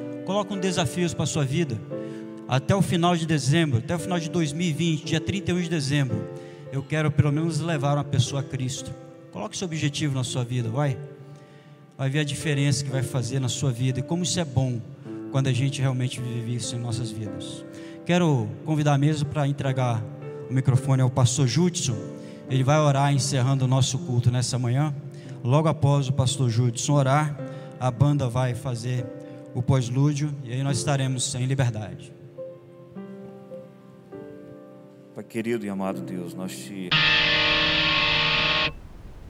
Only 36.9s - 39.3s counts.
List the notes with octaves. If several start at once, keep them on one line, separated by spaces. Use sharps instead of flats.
D#3 D4